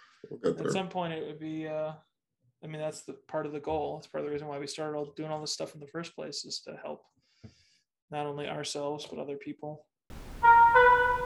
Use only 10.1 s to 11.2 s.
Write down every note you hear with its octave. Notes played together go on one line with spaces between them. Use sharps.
A#4
B4